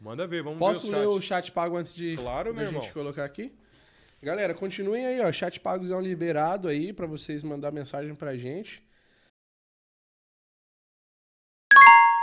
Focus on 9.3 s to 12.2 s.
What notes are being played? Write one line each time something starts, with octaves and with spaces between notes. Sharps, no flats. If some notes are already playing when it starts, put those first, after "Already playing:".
G#6
C#6
C7
A#5